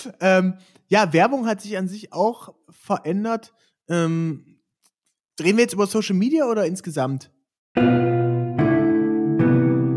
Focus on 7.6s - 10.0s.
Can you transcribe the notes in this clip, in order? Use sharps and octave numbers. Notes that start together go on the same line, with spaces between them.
B2 B3 F4
D3 A3 E4
C3 E3 G3 B3